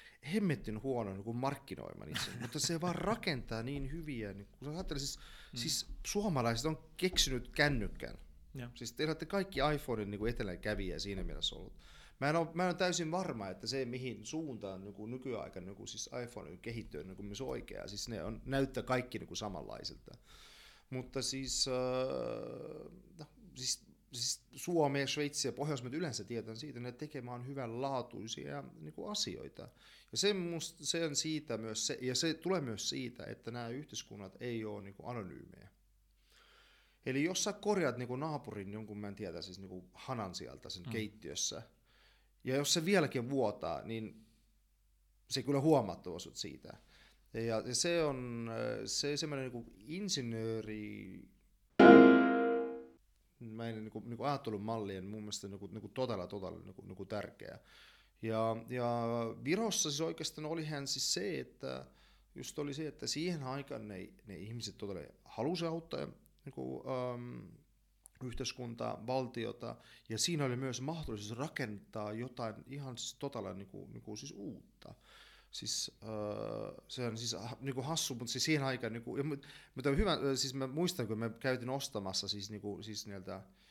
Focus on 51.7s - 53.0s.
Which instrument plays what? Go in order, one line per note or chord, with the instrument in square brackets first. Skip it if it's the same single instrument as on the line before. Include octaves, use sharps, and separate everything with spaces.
[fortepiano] G#3 A#3 C4 E4 F4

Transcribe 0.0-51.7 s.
hemmettin huono niin markkinoiman itse, mutta se vaan rakentaa niin hyviä. Niin kun ajattelee, siis, mm. siis suomalaiset on keksinyt kännykkän. Ja. Siis te olette kaikki iPhonein niin etelänkävijä siinä mielessä ollut. Mä en, ole, mä en ole täysin varma, että se mihin suuntaan niin kuin nykyaikana niin kuin siis iPhone kehittyy niin kuin myös oikea. Siis ne on, näyttää kaikki niin kuin samanlaisilta. Mutta siis, äh, no, siis siis Suomi, Sveitsi ja Pohjoismaat yleensä tietää siitä, että tekemään hyvänlaatuisia niin kuin asioita. Ja se, musta, se on siitä myös se, ja se tulee myös siitä, että nämä yhteiskunnat ei ole niin kuin anonyymejä. Eli jos sä korjaat niin kuin naapurin jonkun, mä en tiedä, siis niin kuin hanan sieltä sen mm. keittiössä, ja jos se vieläkin vuotaa, niin se kyllä huomattu siitä. Ja se on se semmoinen niin insinööri